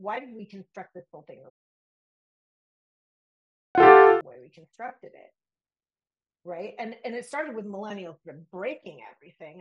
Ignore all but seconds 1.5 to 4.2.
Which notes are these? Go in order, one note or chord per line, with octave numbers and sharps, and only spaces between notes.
F4 G4 A4 F#5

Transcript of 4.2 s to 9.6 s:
way we constructed it? Right. And, and it started with millennials sort of breaking everything